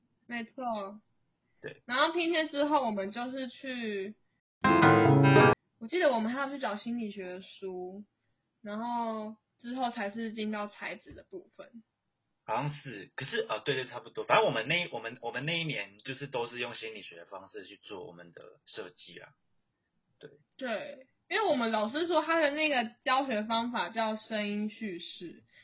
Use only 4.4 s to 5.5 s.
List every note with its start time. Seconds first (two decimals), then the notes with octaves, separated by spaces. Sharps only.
4.64 F2 G#3 C4 E4
4.82 A2 D#3 B3 F4
5.05 C#3
5.23 G3
5.36 B2 A#3 D#4 G#4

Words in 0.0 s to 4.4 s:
没错。对。然后拼贴之后，我们就是去，